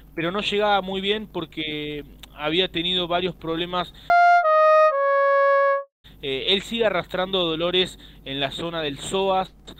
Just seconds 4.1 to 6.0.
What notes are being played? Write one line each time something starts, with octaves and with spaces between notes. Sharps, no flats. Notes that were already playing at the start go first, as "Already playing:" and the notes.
Already playing: F5
D#5
C#5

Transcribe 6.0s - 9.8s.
Eh, él sigue arrastrando dolores en la zona del psoas,